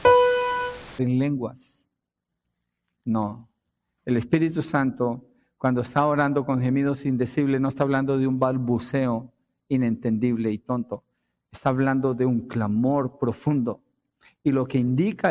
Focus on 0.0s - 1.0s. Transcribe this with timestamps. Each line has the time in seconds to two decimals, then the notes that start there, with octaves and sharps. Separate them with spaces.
0.05 B4